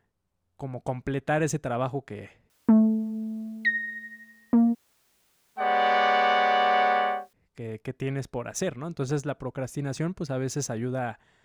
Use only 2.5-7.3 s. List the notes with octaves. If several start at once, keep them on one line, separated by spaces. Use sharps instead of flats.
A3
A#6
A#3
G#3 B3 G4 C#5 D5 F#5